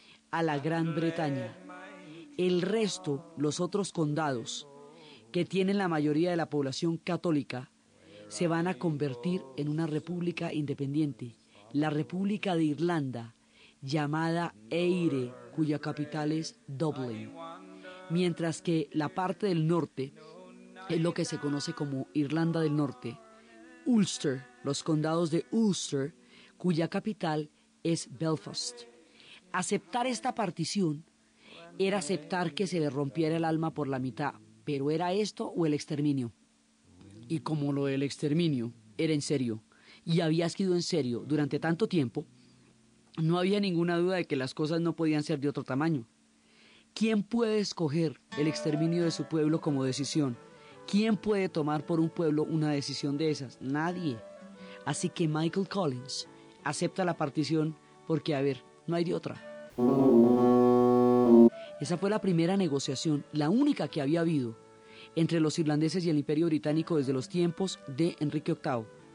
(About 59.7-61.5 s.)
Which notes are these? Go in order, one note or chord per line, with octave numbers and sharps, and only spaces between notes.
B2
C#3
C3
A#2
B2
B2
A#2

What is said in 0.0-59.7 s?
a la Gran Bretaña. El resto, los otros condados, que tienen la mayoría de la población católica, se van a convertir en una república independiente, la República de Irlanda, llamada Eire, cuya capital es Dublin, mientras que la parte del norte es lo que se conoce como Irlanda del Norte, Ulster, los condados de Ulster, cuya capital es Belfast. Aceptar esta partición era aceptar que se le rompiera el alma por la mitad, pero era esto o el exterminio. Y como lo del exterminio era en serio, y había sido en serio durante tanto tiempo, no había ninguna duda de que las cosas no podían ser de otro tamaño. ¿Quién puede escoger el exterminio de su pueblo como decisión? ¿Quién puede tomar por un pueblo una decisión de esas? Nadie. Así que Michael Collins acepta la partición porque, a ver, no hay de otra.